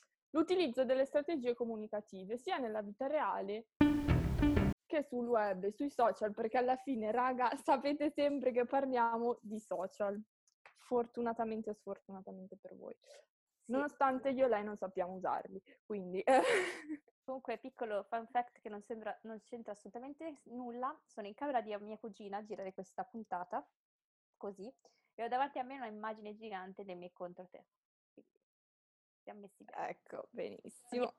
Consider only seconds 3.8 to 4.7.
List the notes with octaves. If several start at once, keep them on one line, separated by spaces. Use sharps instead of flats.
D4
B1 E2 A2
C2
G#1 D4
D1 C2 A2 G3